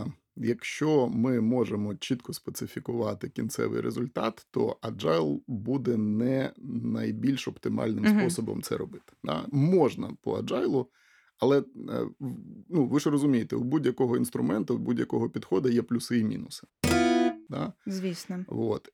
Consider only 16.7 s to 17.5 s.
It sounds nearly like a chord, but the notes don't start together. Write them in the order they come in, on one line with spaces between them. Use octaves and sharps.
B3 E4 F4